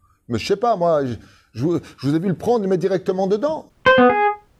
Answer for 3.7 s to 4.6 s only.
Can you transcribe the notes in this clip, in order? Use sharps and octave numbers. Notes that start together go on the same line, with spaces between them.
C5
B3
G#4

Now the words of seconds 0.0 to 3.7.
Mais je sais pas, moi, je, vous- ai vu le prendre le mettre directement dedans.